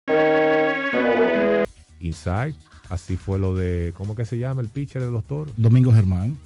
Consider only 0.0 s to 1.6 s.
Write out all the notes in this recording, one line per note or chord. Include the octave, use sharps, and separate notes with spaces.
D#3 C#4
B2 B3
A#2
F#2
E2
G#3